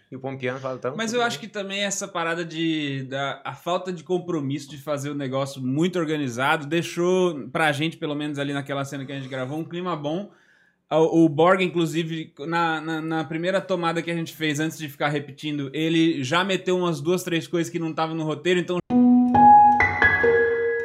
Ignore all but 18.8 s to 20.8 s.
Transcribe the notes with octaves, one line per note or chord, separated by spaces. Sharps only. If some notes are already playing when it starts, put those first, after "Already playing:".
B3
G#5
B6
G#6
A#4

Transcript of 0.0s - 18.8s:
E o Pompiano fala então. Mas eu acho que também essa parada de. Da, a falta de compromisso de fazer o negócio muito organizado deixou pra gente, pelo menos ali naquela cena que a gente gravou, um clima bom. O, o Borg, inclusive, na, na, na primeira tomada que a gente fez, antes de ficar repetindo, ele já meteu umas duas, três coisas que não estavam no roteiro, então